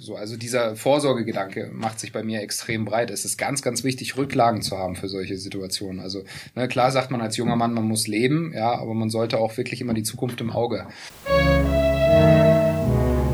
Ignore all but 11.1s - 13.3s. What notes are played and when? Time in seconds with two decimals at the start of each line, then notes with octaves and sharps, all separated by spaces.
11.28 C#2 C#3 E3 C#5
11.66 E5
12.04 F#2 D#3 A3
12.81 C#2 B2 G#3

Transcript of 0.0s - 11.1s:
So, also dieser Vorsorgegedanke macht sich bei mir extrem breit. Es ist ganz, ganz wichtig, Rücklagen zu haben für solche Situationen. Also ne, klar sagt man als junger Mann, man muss leben, ja, aber man sollte auch wirklich immer die Zukunft im Auge